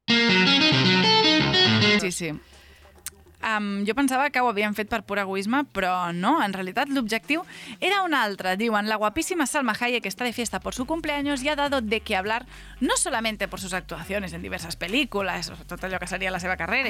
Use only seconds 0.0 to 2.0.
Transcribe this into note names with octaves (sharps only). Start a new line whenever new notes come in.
A#3
F#3
C#4
D#4
C3
F#3
A4
D#4
C#2
F#4
A2
G#3